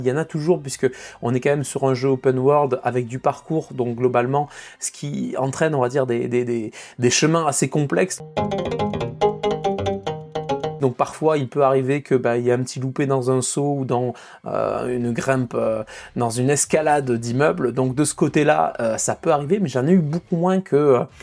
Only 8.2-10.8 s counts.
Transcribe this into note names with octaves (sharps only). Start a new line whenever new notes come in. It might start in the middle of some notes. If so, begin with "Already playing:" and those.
Already playing: D#3
D#2 G#2 G#3
G3
F3
D#2
A#3
G#2 G#3
D#2
A#2 A#3
D#3 G#3 G#4
G#3 G#4
D#3
G3 G4
G2
G3 G4
D#3 D#4
D#3
C#3 C#4
D#3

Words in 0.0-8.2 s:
Il y en a toujours puisque on est quand même sur un jeu open world avec du parcours, donc globalement, ce qui entraîne, on va dire, des, des, des, des chemins assez complexes.